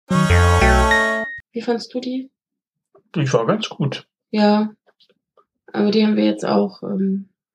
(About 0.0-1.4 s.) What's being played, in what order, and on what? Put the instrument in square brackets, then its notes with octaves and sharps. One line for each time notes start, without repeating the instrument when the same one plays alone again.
[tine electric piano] D#3 F#3 [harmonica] C#4 D#4 C#5
[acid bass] F2 [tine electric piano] A4
[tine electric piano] B1 F#4 G5 [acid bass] A3
[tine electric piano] A#6